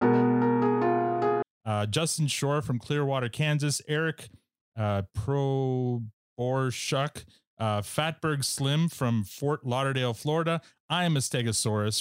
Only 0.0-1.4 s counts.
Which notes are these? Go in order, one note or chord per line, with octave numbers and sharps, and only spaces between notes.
B2 G#3 B3 A#4
A#4
G#4
F4
G#4